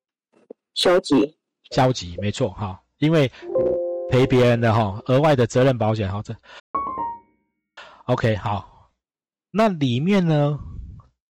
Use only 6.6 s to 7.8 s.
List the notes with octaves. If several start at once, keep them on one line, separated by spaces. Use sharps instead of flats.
C#6
C6
A#5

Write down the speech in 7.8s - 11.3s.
OK 好，那里面呢？